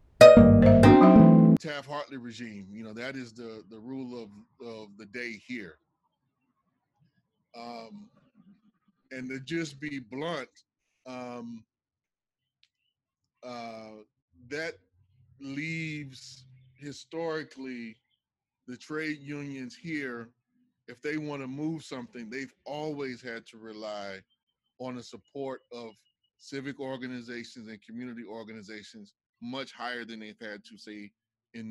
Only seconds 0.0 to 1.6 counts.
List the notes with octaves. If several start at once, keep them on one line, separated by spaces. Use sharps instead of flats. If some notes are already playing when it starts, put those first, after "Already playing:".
B4 D#5
G#1 G2 A#3
C5 E5
B3 C4 D4 F#4
F#3 D#4 E5
E3 A3